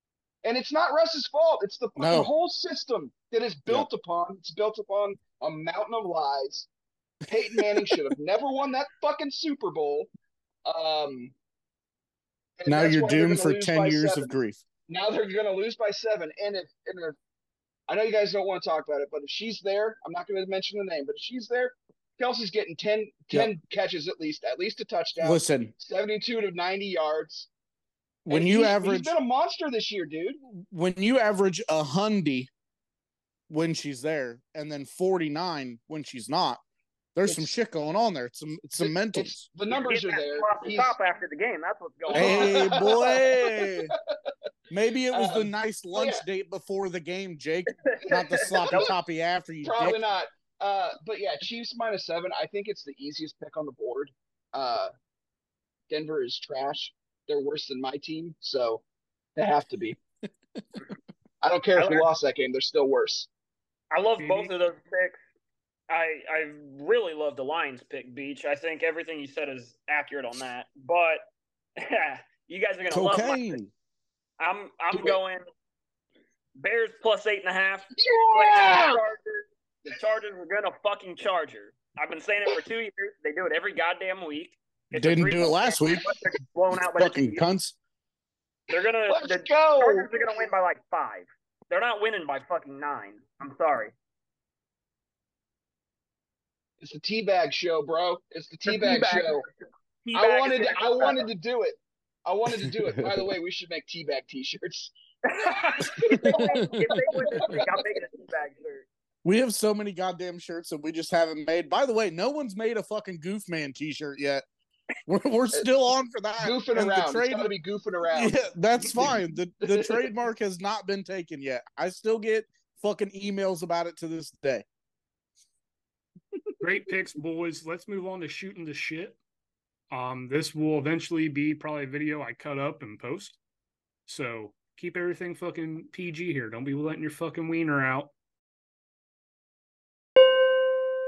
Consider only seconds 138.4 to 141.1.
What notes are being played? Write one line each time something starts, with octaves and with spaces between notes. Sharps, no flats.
C5